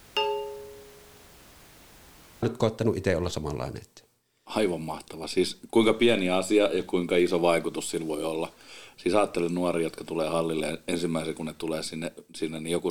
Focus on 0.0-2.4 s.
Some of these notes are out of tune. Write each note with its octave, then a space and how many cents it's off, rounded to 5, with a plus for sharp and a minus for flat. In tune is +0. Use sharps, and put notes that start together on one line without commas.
G#4 +0 C#5 -10 A5 +0